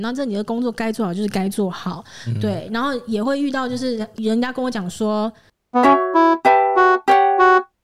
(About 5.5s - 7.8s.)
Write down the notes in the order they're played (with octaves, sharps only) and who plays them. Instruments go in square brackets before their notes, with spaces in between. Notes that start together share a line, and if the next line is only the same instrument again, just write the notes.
[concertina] B3
[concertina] C#4 [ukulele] F#4 C#5 E5
[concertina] E4
[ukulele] G4 B4 E5 A5
[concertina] F#4
[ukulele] G4 C#5 F#5
[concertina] F#4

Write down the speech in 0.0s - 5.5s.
那这你的工作该做好就是该做好，对，然后也会遇到就是人家跟我讲说。